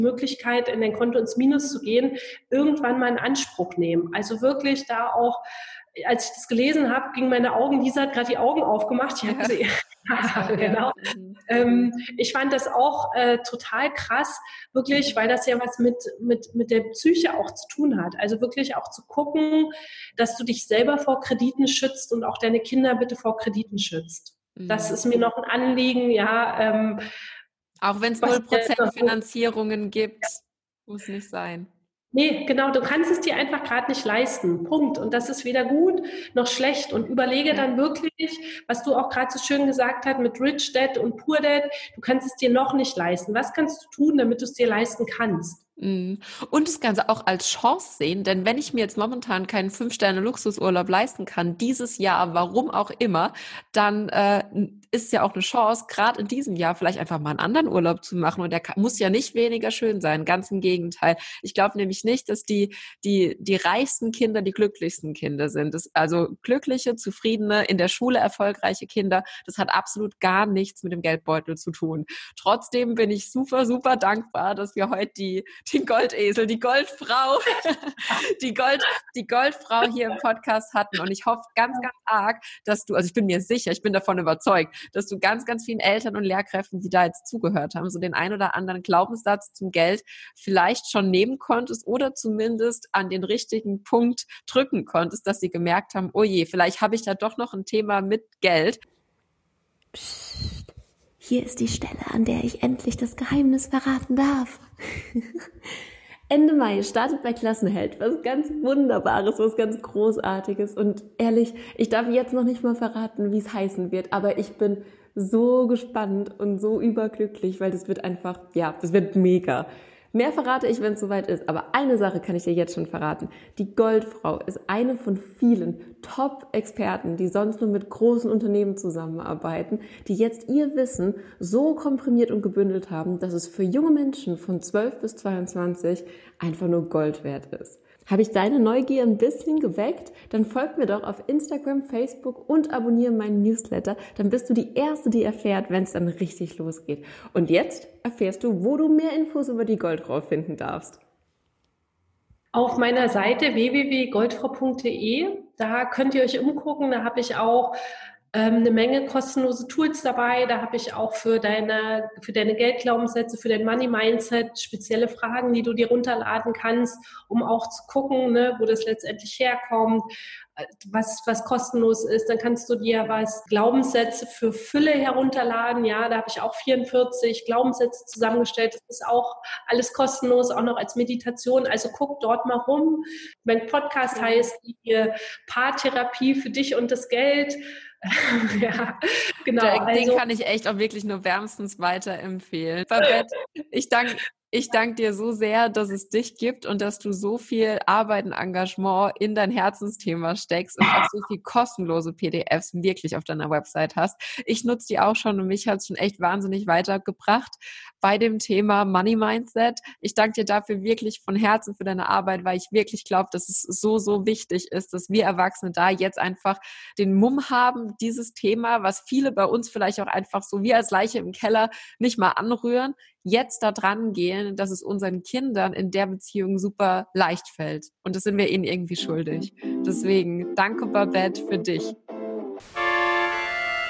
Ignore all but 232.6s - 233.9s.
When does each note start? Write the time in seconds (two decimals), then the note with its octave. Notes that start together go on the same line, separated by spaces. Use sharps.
232.75 F4 A4 C#5 D5
233.31 E5 F5 F#6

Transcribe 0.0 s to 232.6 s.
Möglichkeit, in dein Konto ins Minus zu gehen, irgendwann mal in Anspruch nehmen. Also wirklich da auch, als ich das gelesen habe, gingen meine Augen, Lisa hat gerade die Augen aufgemacht. Ich sie, genau. Ähm, ich fand das auch äh, total krass, wirklich, weil das ja was mit, mit, mit der Psyche auch zu tun hat. Also wirklich auch zu gucken, dass du dich selber vor Krediten schützt und auch deine Kinder bitte vor Krediten schützt. Das mhm. ist mir noch ein Anliegen, ja. Ähm, Auch wenn es 0% Finanzierungen gibt, muss nicht sein. Nee, genau, du kannst es dir einfach gerade nicht leisten. Punkt. Und das ist weder gut noch schlecht. Und überlege ja. dann wirklich, was du auch gerade so schön gesagt hast mit Rich Dad und Poor Dad, du kannst es dir noch nicht leisten. Was kannst du tun, damit du es dir leisten kannst? Mhm. Und das Ganze auch als Chance sehen, denn wenn ich mir jetzt momentan keinen Fünf-Sterne-Luxusurlaub leisten kann, dieses Jahr, warum auch immer, dann äh, ist ja auch eine Chance, gerade in diesem Jahr vielleicht einfach mal einen anderen Urlaub zu machen. Und der kann, muss ja nicht weniger schön sein, ganz im Gegenteil. Ich glaube nämlich nicht, dass die, die, die reichsten Kinder die glücklichsten Kinder sind. Das, also glückliche, zufriedene, in der Schule erfolgreiche Kinder, das hat absolut gar nichts mit dem Geldbeutel zu tun. Trotzdem bin ich super, super dankbar, dass wir heute die den Goldesel, die Goldfrau, die Gold, die Goldfrau hier im Podcast hatten. Und ich hoffe ganz, ganz arg, dass du, also ich bin mir sicher, ich bin davon überzeugt, dass du ganz, ganz vielen Eltern und Lehrkräften, die da jetzt zugehört haben, so den ein oder anderen Glaubenssatz zum Geld vielleicht schon nehmen konntest oder zumindest an den richtigen Punkt drücken konntest, dass sie gemerkt haben, oh je, vielleicht habe ich da doch noch ein Thema mit Geld. Psst. Hier ist die Stelle, an der ich endlich das Geheimnis verraten darf. Ende Mai startet bei Klassenheld was ganz Wunderbares, was ganz Großartiges. Und ehrlich, ich darf jetzt noch nicht mal verraten, wie es heißen wird, aber ich bin so gespannt und so überglücklich, weil das wird einfach, ja, das wird mega. Mehr verrate ich, wenn es soweit ist. Aber eine Sache kann ich dir jetzt schon verraten. Die Goldfrau ist eine von vielen Top-Experten, die sonst nur mit großen Unternehmen zusammenarbeiten, die jetzt ihr Wissen so komprimiert und gebündelt haben, dass es für junge Menschen von 12 bis 22 einfach nur Gold wert ist. Habe ich deine Neugier ein bisschen geweckt? Dann folg mir doch auf Instagram, Facebook und abonniere meinen Newsletter. Dann bist du die Erste, die erfährt, wenn es dann richtig losgeht. Und jetzt erfährst du, wo du mehr Infos über die Goldfrau finden darfst. Auf meiner Seite www.goldfrau.de, da könnt ihr euch umgucken. Da habe ich auch ähm, eine Menge kostenlose Tools dabei. Da habe ich auch für deine, für deine Geldglaubenssätze, für dein Money Mindset spezielle Fragen, die du dir runterladen kannst, um auch zu gucken, ne, wo das letztendlich herkommt, äh, was, was kostenlos ist. Dann kannst du dir was Glaubenssätze für Fülle herunterladen. Ja, da habe ich auch 44 Glaubenssätze zusammengestellt. Das ist auch alles kostenlos, auch noch als Meditation. Also guck dort mal rum. Mein Podcast heißt die Paartherapie für dich und das Geld. ja, genau. Den also, kann ich echt auch wirklich nur wärmstens weiterempfehlen. Babette, ich danke ich danke dir so sehr, dass es dich gibt und dass du so viel Arbeit und Engagement in dein Herzensthema steckst und auch so viel kostenlose PDFs wirklich auf deiner Website hast. Ich nutze die auch schon und mich hat es schon echt wahnsinnig weitergebracht bei dem Thema Money Mindset. Ich danke dir dafür wirklich von Herzen für deine Arbeit, weil ich wirklich glaube, dass es so, so wichtig ist, dass wir Erwachsene da jetzt einfach den Mumm haben, dieses Thema, was viele bei uns vielleicht auch einfach so wie als Leiche im Keller nicht mal anrühren, jetzt da dran gehen, dass es unseren Kindern in der Beziehung super leicht fällt. Und das sind wir ihnen irgendwie schuldig. Deswegen danke, Babette, für dich.